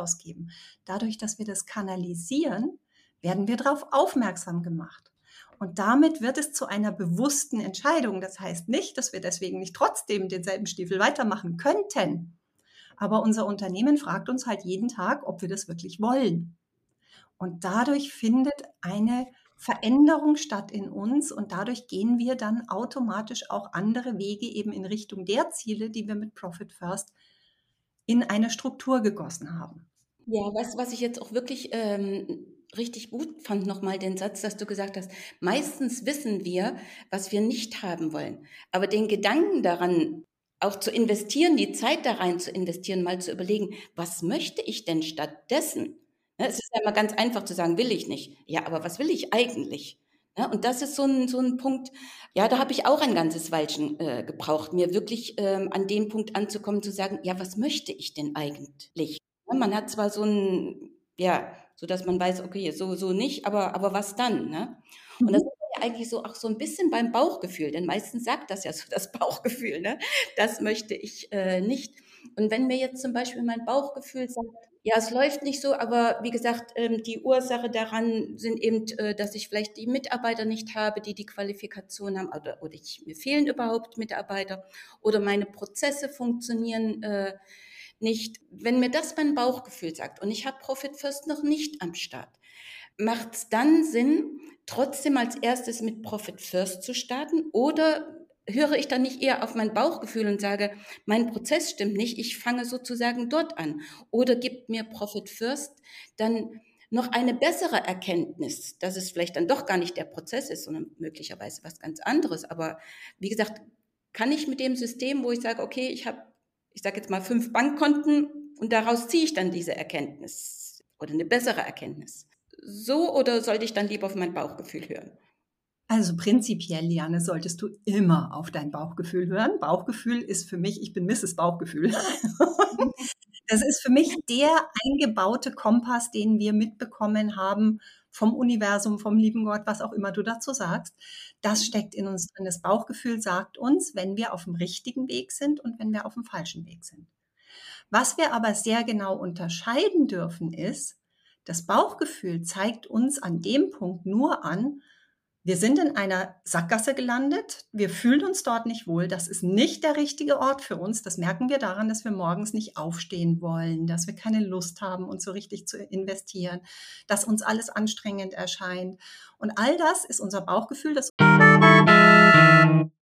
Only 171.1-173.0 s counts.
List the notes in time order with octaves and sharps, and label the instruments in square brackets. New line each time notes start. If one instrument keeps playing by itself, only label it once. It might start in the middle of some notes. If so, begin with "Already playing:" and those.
[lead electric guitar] D#3 G3 [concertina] A#4
[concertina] A4 D5
E4 A4 C#6
[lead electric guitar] F3 G#3 [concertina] E5 A5 F6
[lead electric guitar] D#3 E3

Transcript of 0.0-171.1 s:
ausgeben? Dadurch, dass wir das kanalisieren, werden wir darauf aufmerksam gemacht. Und damit wird es zu einer bewussten Entscheidung. Das heißt nicht, dass wir deswegen nicht trotzdem denselben Stiefel weitermachen könnten. Aber unser Unternehmen fragt uns halt jeden Tag, ob wir das wirklich wollen. Und dadurch findet eine Veränderung statt in uns und dadurch gehen wir dann automatisch auch andere Wege eben in Richtung der Ziele, die wir mit Profit First in eine Struktur gegossen haben. Ja, du, was ich jetzt auch wirklich ähm, richtig gut fand, nochmal den Satz, dass du gesagt hast, meistens wissen wir, was wir nicht haben wollen. Aber den Gedanken daran, auch zu investieren, die Zeit da rein zu investieren, mal zu überlegen, was möchte ich denn stattdessen? Ne, es ist ja immer ganz einfach zu sagen, will ich nicht. Ja, aber was will ich eigentlich? Ne, und das ist so ein, so ein Punkt, ja, da habe ich auch ein ganzes Weilchen äh, gebraucht, mir wirklich ähm, an dem Punkt anzukommen, zu sagen, ja, was möchte ich denn eigentlich? Ja, man hat zwar so ein, ja, so dass man weiß, okay, so, so nicht, aber, aber was dann? Ne? Und das mhm. ist ja eigentlich so auch so ein bisschen beim Bauchgefühl, denn meistens sagt das ja so das Bauchgefühl, ne? Das möchte ich äh, nicht. Und wenn mir jetzt zum Beispiel mein Bauchgefühl sagt, ja, es läuft nicht so, aber wie gesagt, ähm, die Ursache daran sind eben, äh, dass ich vielleicht die Mitarbeiter nicht habe, die die Qualifikation haben, oder, oder ich, mir fehlen überhaupt Mitarbeiter, oder meine Prozesse funktionieren äh, nicht. Wenn mir das mein Bauchgefühl sagt und ich habe Profit First noch nicht am Start, macht es dann Sinn, trotzdem als erstes mit Profit First zu starten oder höre ich dann nicht eher auf mein Bauchgefühl und sage, mein Prozess stimmt nicht, ich fange sozusagen dort an? Oder gibt mir Profit First dann noch eine bessere Erkenntnis, dass es vielleicht dann doch gar nicht der Prozess ist, sondern möglicherweise was ganz anderes. Aber wie gesagt, kann ich mit dem System, wo ich sage, okay, ich habe, ich sage jetzt mal fünf Bankkonten und daraus ziehe ich dann diese Erkenntnis oder eine bessere Erkenntnis. So oder sollte ich dann lieber auf mein Bauchgefühl hören? Also prinzipiell, Liane, solltest du immer auf dein Bauchgefühl hören. Bauchgefühl ist für mich, ich bin Mrs. Bauchgefühl. Das ist für mich der eingebaute Kompass, den wir mitbekommen haben vom Universum, vom lieben Gott, was auch immer du dazu sagst. Das steckt in uns drin. Das Bauchgefühl sagt uns, wenn wir auf dem richtigen Weg sind und wenn wir auf dem falschen Weg sind. Was wir aber sehr genau unterscheiden dürfen ist, das Bauchgefühl zeigt uns an dem Punkt nur an, wir sind in einer Sackgasse gelandet. Wir fühlen uns dort nicht wohl. Das ist nicht der richtige Ort für uns. Das merken wir daran, dass wir morgens nicht aufstehen wollen, dass wir keine Lust haben, uns so richtig zu investieren, dass uns alles anstrengend erscheint. Und all das ist unser Bauchgefühl, das